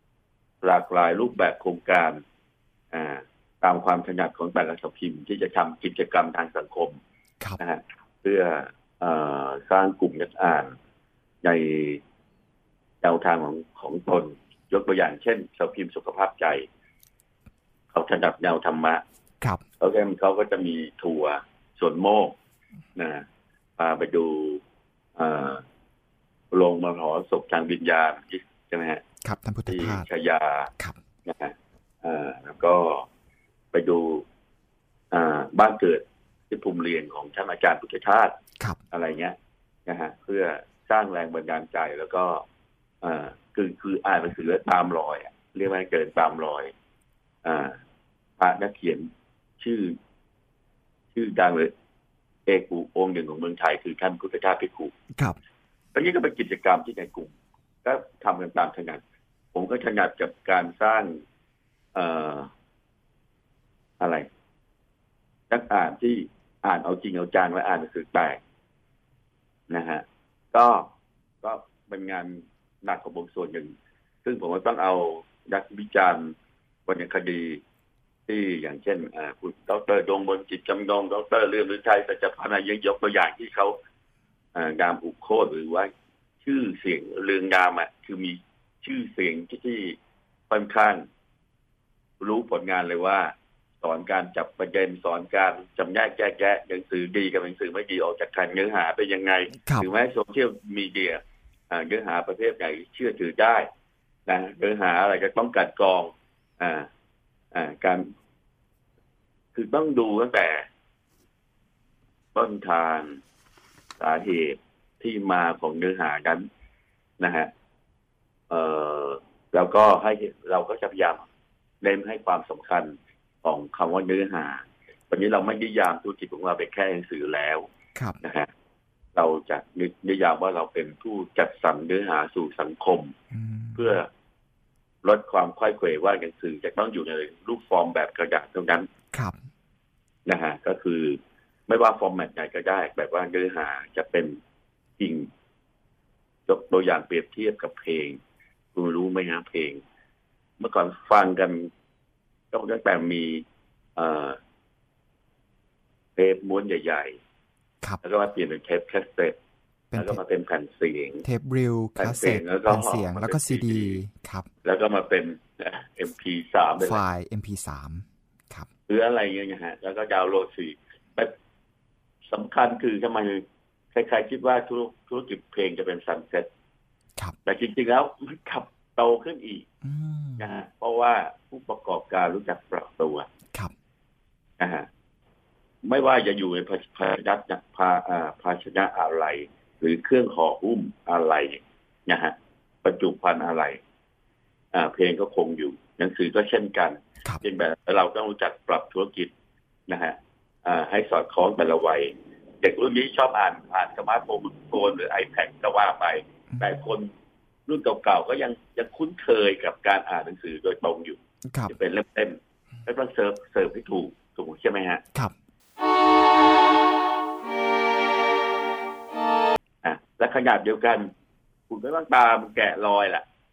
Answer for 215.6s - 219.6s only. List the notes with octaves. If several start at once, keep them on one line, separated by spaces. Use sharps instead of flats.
D#4 F#4 A4
A#3 D4 G4 A#4
A#3 D#4 A4 D#5 A5